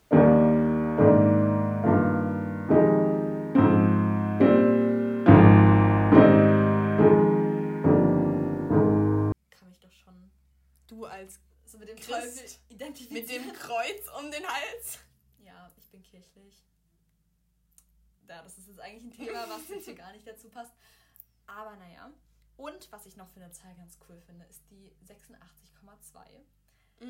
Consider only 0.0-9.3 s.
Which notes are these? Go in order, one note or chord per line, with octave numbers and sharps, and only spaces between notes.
D#2 D#3 G3 A#3 D4
G#2 D#3 A#3 D4
G2 D#3 A#3 F4
F2 D#3 G#3 D#4 G4
G#2 F3 C4
A#2 G3 C4
G#1 G#2 F3
G#2 D#3 G3 C4 D#4
F2 D#3 G#3
G1 F2 D#3 G3 A#3
G#1 G#2 D#3 G#3